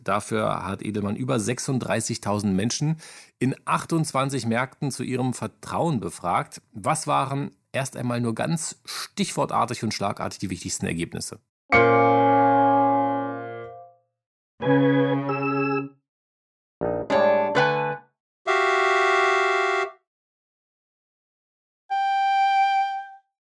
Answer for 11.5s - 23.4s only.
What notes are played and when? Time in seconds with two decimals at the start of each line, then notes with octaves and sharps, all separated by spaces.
11.72 A#2 C#4 C5 F5 D6 C#7
14.62 C#3 B4 G#5
15.29 G#4 E6
16.81 A#1 D#4
17.10 A2 G3 G#3 D4 C#5
17.55 D3 A3 A4 B4 F#5 G#5
18.47 F#4 G4 E5 F5
21.91 G5